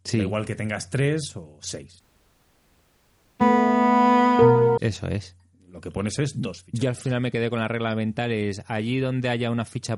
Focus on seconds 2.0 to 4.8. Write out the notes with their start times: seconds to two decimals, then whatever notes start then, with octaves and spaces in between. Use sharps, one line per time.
3.41 A3 B3
4.39 B2 A#4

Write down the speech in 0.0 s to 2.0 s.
Sí. Igual que tengas tres o seis.